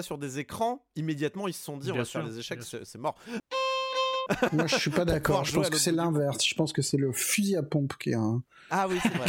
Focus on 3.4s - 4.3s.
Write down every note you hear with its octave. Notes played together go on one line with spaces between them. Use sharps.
C5
C5